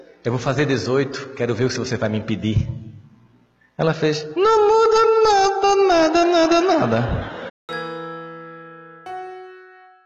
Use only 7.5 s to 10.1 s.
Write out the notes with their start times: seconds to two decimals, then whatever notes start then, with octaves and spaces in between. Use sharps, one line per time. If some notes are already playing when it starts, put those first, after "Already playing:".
7.69 E3 A#3 E6 G#6
9.06 F#4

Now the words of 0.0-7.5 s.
Eu vou fazer 18, quero ver se você vai me impedir. Ela fez: Não muda nada, nada, nada, nada.